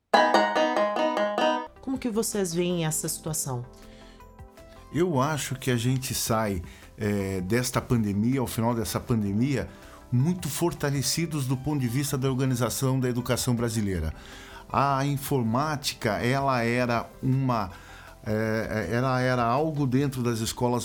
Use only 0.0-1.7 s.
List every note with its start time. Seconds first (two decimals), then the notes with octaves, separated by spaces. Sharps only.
0.13 B3 D#4 G#5 B5
0.34 G#3 F#5 A#5
0.56 B3 D#4
0.76 G#3
0.96 B3 D#4
1.17 G#3
1.38 B3 D#4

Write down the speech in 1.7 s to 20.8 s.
Como que vocês veem essa situação? Eu acho que a gente sai é, desta pandemia, ao final dessa pandemia, muito fortalecidos do ponto de vista da organização da educação brasileira. A informática, ela era uma é, é, ela era algo dentro das escolas